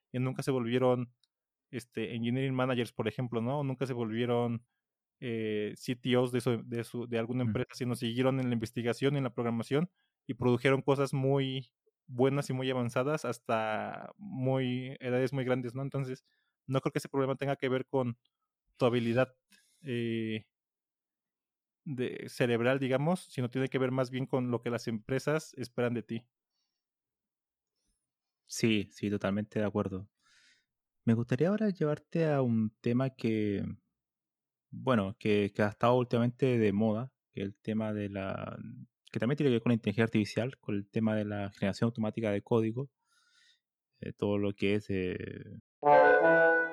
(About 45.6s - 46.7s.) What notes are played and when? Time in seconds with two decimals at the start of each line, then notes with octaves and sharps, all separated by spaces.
45.84 D3
45.92 C5
46.02 B4
46.22 E3 B4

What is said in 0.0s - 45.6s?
y nunca se volvieron este, engineering managers, por ejemplo, ¿no? O nunca se volvieron eh, CTOs de, su, de, su, de alguna empresa, sino siguieron en la investigación y en la programación y produjeron cosas muy, buenas y muy avanzadas hasta muy edades muy grandes, ¿no? Entonces, no creo que ese problema tenga que ver con tu habilidad eh, de cerebral, digamos, sino tiene que ver más bien con lo que las empresas esperan de ti. Sí, sí, totalmente de acuerdo. Me gustaría ahora llevarte a un tema que, bueno, que, que ha estado últimamente de moda, que el tema de la, que también tiene que ver con la inteligencia artificial, con el tema de la generación automática de código, eh, todo lo que es eh,